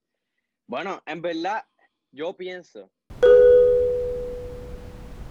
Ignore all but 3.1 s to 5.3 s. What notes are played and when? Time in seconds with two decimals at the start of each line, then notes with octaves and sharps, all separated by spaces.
3.23 G#4 B4